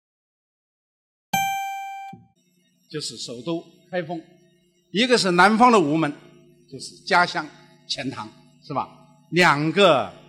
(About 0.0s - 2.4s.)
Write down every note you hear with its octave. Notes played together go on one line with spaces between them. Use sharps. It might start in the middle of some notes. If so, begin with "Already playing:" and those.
G5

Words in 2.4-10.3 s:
就是首都开封；一个是南方的吴门，就是家乡钱塘，是吧？两个